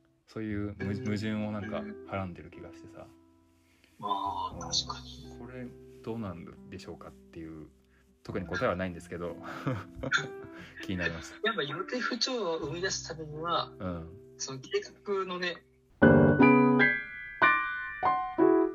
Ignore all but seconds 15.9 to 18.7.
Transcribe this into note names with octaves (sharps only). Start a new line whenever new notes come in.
G1 E2 G3 A#3 C5 F#6
C#3 B3 G#4 B5 D7
G6 G#6 B6 C7
C6 D6 F#6 A6 A#6 D7
F#5 C6
E4 F#4 G#4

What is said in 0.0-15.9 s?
そういう矛矛盾をなんかはらんでる気がしてさまあ、確かに。これどうなんでしょうかっていう特に答えはないんですけど気になります。やっぱ予定不調和を生み出すためには、うん、その計画のね、